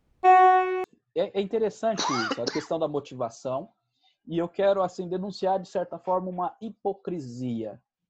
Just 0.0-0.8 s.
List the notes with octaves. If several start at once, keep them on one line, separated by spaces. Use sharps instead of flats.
F#4